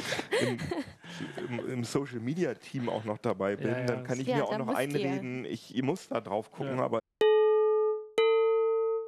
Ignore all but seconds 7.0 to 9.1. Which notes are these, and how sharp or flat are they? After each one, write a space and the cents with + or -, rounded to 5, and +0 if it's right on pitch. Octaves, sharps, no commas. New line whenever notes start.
A4 -40
A4 +35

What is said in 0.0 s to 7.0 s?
im, im, im Social Media Team auch noch dabei bin, ja, ja. dann kann ich ja, mir auch noch einreden, ich, ich, muss da drauf gucken, aber